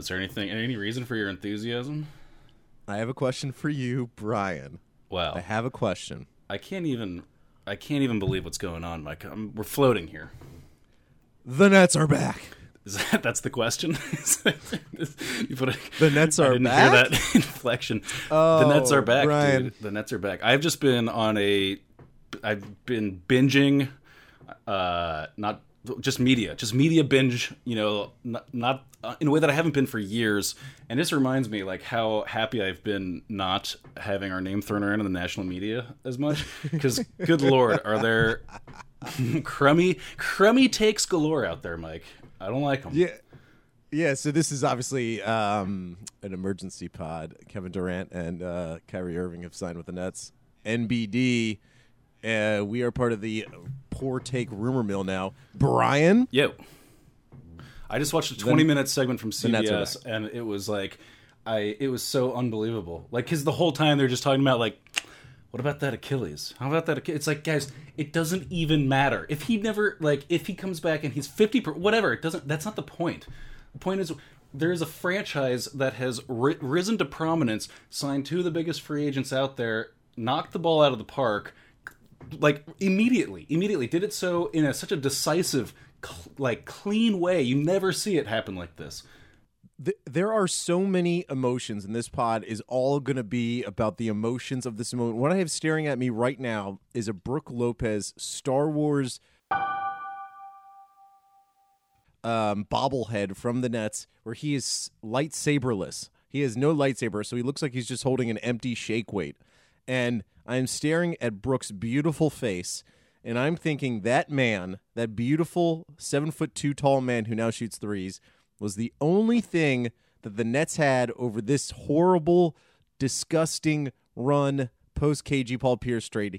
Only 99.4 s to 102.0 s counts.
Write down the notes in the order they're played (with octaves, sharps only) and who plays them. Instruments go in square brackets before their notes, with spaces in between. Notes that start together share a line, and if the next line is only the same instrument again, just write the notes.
[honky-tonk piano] G5 D6 F#6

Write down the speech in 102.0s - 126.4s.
um, bobblehead from the Nets, where he is lightsaberless. He has no lightsaber, so he looks like he's just holding an empty shake weight. And I'm staring at Brook's beautiful face, and I'm thinking that man, that beautiful seven foot two tall man who now shoots threes, was the only thing that the Nets had over this horrible, disgusting run post KG Paul Pierce trade.